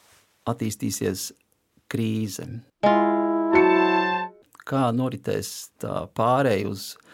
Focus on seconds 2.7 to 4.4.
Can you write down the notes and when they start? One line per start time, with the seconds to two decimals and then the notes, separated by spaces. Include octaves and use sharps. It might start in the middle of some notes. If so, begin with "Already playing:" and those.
2.83 G#3 E4 F4
3.53 F#3 F#4 C5 A5 C#7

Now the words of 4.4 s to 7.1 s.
kā noritēs tā pārēja uz